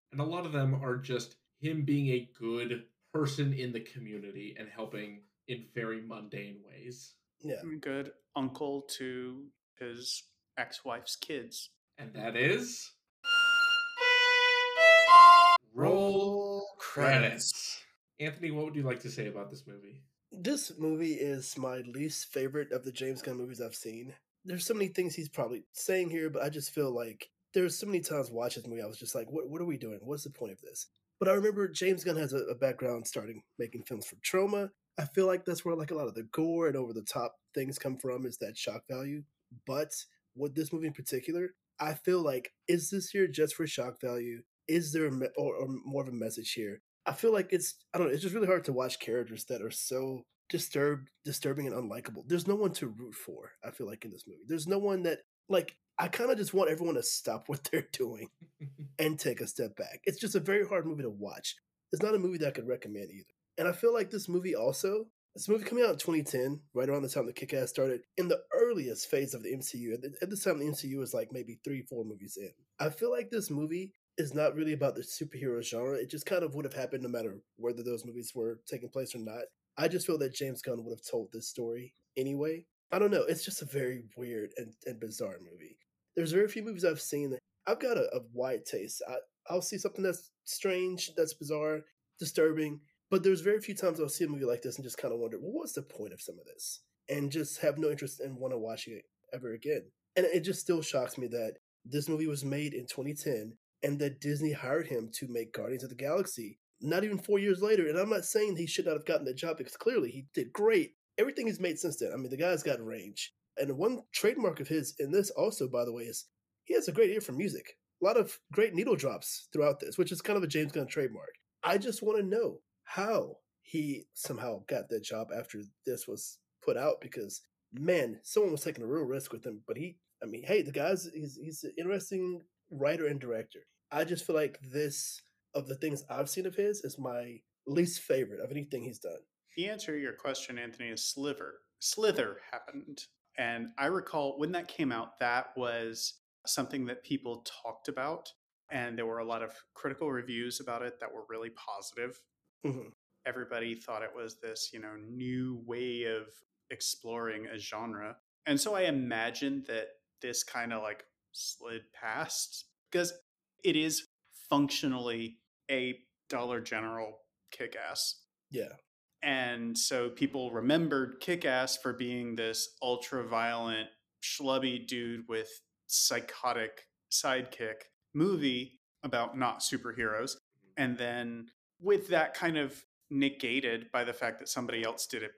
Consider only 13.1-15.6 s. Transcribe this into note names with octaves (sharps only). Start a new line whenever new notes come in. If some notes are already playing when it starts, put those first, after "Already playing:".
F6
B4
E5
F5 C6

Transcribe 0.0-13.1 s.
And a lot of them are just him being a good person in the community and helping in very mundane ways. Yeah. Good uncle to his ex-wife's kids. And that is